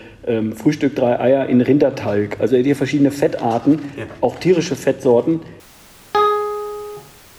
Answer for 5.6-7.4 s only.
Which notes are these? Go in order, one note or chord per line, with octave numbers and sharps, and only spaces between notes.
G#4